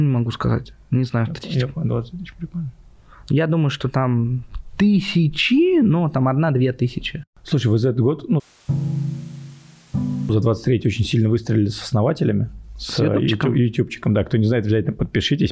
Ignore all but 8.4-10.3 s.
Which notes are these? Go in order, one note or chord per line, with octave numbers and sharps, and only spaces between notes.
C#3 E3 A#3
C#3 G3 B3